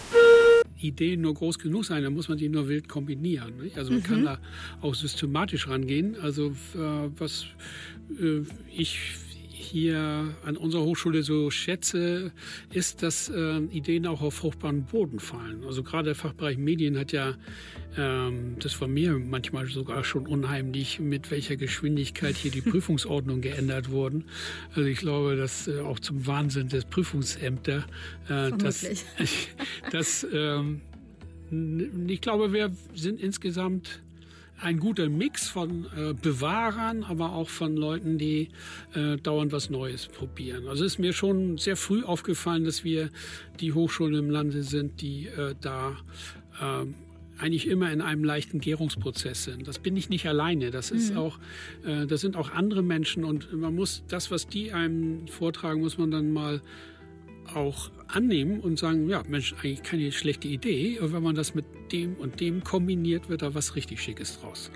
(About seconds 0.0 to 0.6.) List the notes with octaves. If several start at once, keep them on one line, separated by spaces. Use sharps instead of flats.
A#4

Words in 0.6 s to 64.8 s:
Ideen nur groß genug sein, dann muss man die nur wild kombinieren. Nicht? Also man mhm. kann da auch systematisch rangehen. Also äh, was äh, ich hier an unserer Hochschule so schätze, ist, dass äh, Ideen auch auf fruchtbaren Boden fallen. Also gerade der Fachbereich Medien hat ja, ähm, das war mir manchmal sogar schon unheimlich, mit welcher Geschwindigkeit hier die Prüfungsordnung geändert wurden. Also ich glaube, dass äh, auch zum Wahnsinn des Prüfungsämter, äh, dass, dass ähm, ich glaube, wir sind insgesamt ein guter Mix von äh, Bewahrern, aber auch von Leuten, die äh, dauernd was Neues probieren. Also ist mir schon sehr früh aufgefallen, dass wir die Hochschulen im Lande sind, die äh, da äh, eigentlich immer in einem leichten Gärungsprozess sind. Das bin ich nicht alleine. Das ist mhm. auch, äh, das sind auch andere Menschen und man muss das, was die einem vortragen, muss man dann mal auch annehmen und sagen, ja, Mensch, eigentlich keine schlechte Idee. Und wenn man das mit dem und dem kombiniert, wird da was richtig Schickes draus.